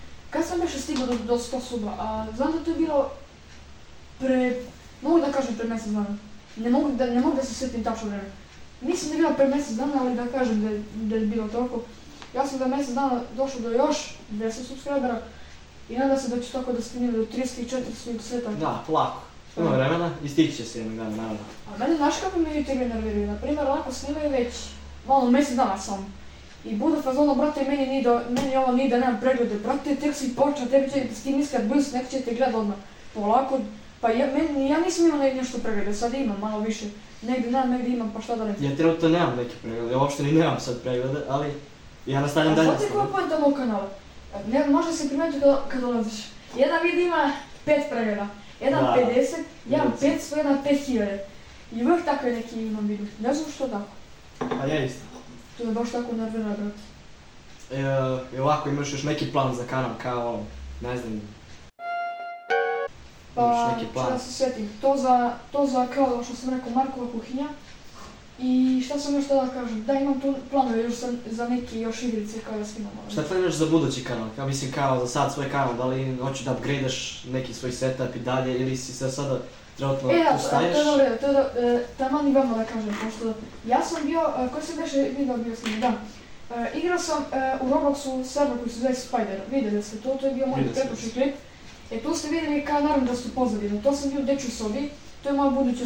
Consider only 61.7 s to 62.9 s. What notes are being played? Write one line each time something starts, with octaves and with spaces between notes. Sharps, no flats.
F5
A#4 C#5 F#5 G5